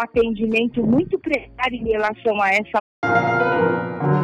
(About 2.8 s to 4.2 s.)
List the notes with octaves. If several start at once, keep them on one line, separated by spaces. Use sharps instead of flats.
A#2 F3 F5
F5
F5
B4
A#2 F3 A#4
D3 F#3